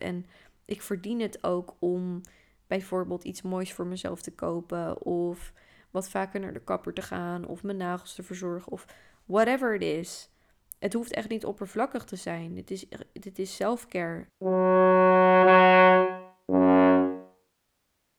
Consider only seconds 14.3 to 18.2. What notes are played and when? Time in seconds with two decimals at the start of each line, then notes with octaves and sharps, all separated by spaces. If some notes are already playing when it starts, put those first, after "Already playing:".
14.43 F#3
15.46 F#3
16.49 F#2